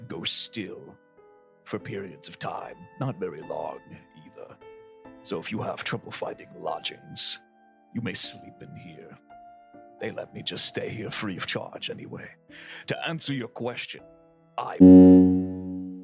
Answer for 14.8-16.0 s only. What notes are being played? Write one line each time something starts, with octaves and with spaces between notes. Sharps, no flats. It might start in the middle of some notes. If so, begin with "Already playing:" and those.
Already playing: F#2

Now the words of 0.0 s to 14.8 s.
go still for periods of time, not very long either. So if you have trouble finding lodgings, you may sleep in here. They let me just stay here free of charge anyway. To answer your question, I